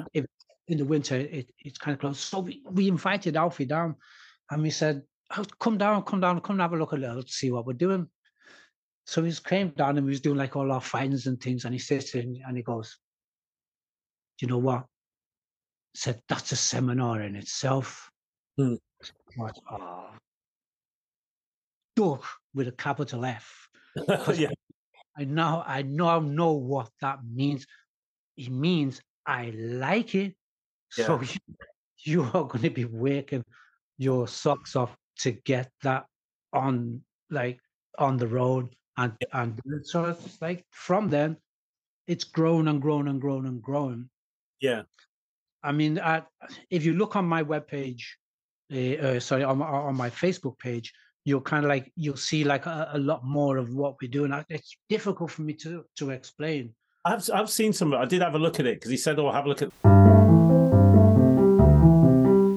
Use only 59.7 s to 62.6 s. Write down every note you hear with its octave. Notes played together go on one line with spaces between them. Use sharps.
G2
A3
E3
C4
G2
A3
C3
G3
D2
E3
C3
G3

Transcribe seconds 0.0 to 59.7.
And if in the winter, it, it's kind of close. So we, we invited Alfie down, and we said, oh, "Come down, come down, come and have a look a little, see what we're doing." So he came down and we was doing like all our fightings and things, and he sits in and he goes, "Do you know what?" said that's a seminar in itself. Hmm. What? Oh. With a capital F. yeah. I now I now know what that means. It means I like it. So you, you are going to be working your socks off to get that on like on the road and and so it's like from then it's grown and grown and grown and grown. Yeah. I mean, I, if you look on my webpage, uh, uh, sorry, on on my Facebook page, you'll kind of like you'll see like a, a lot more of what we do, and I- it's difficult for me to to explain. I've I've seen some. I did have a look at it because he said, "Oh, have a look at